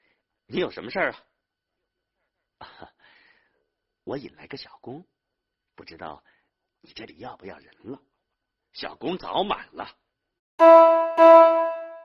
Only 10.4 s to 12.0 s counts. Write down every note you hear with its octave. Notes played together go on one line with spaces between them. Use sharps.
E4
E4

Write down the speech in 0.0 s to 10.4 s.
你有什么事儿啊？”我引来个小工，不知道你这里要不要人了？小工早满了。